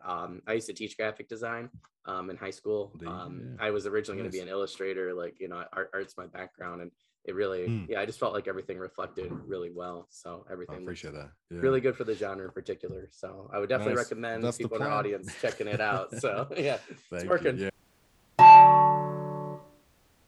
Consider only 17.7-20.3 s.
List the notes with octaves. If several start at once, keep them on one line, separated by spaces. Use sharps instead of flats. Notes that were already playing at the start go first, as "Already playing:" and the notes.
D3 F#3 A5